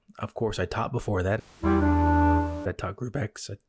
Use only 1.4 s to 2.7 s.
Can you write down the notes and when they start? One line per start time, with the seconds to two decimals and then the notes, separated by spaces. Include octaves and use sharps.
1.63 E2 G3 E4 F4
1.80 D4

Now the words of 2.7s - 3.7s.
I taught Group X. I